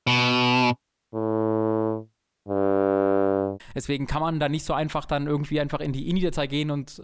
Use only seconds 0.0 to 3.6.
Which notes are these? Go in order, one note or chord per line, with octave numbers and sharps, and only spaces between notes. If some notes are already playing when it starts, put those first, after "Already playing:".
B2
A2
G2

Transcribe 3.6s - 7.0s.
Deswegen kann man da nicht so einfach dann irgendwie einfach in die INI-Datei gehen und